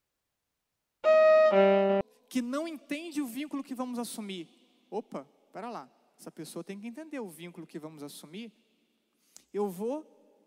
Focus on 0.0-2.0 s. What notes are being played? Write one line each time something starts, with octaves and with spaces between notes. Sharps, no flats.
D#5
G3